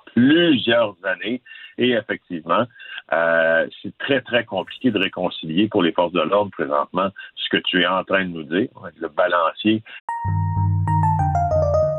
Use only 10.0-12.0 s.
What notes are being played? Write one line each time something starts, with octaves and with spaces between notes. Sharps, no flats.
A#5
G2 D#3
G2 D#3
G2 D#3 A#5
A5
F2 D3 G5
F5
F2 D3 D#5
D5
D#5
D3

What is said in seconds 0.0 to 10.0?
plusieurs années. Et effectivement, euh, c'est très, très compliqué de réconcilier pour les forces de l'ordre présentement ce que tu es en train de nous dire. Le balancier